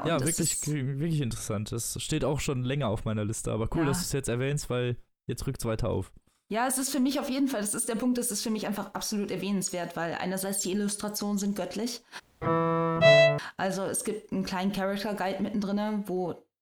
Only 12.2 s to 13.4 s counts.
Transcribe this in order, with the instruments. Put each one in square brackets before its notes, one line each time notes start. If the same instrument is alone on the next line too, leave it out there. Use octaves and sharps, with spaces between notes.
[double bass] E3
[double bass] D3 [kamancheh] E5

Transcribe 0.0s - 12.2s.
Und Ja, das wirklich, Ist, wirklich interessant. Das steht auch schon länger auf meiner Liste, aber cool, Ja. dass du es jetzt erwähnst, weil jetzt rückt es weiter auf. ja, es ist für mich auf jeden Fall, das ist der Punkt, das ist für mich einfach absolut erwähnenswert, weil einerseits die Illustrationen sind göttlich.